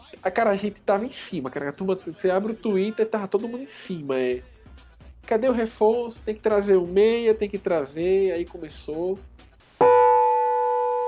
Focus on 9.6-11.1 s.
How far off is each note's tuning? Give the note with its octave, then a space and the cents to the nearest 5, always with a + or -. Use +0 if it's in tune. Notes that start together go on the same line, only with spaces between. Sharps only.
B4 -10 A5 -15